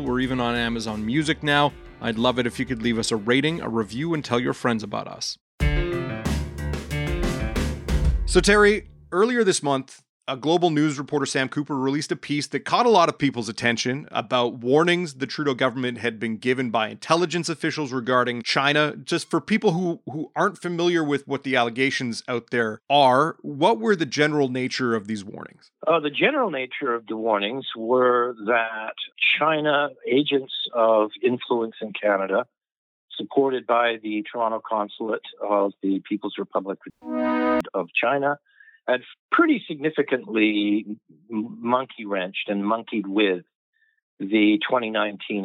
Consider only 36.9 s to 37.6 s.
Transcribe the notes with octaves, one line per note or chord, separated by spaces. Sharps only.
B3 D#4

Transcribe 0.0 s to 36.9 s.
we're even on Amazon Music now. I'd love it if you could leave us a rating, a review, and tell your friends about us. So, Terry, earlier this month, a global news reporter, Sam Cooper, released a piece that caught a lot of people's attention about warnings the Trudeau government had been given by intelligence officials regarding China. Just for people who, who aren't familiar with what the allegations out there are, what were the general nature of these warnings? Uh, the general nature of the warnings were that China, agents of influence in Canada, supported by the Toronto Consulate of the People's Republic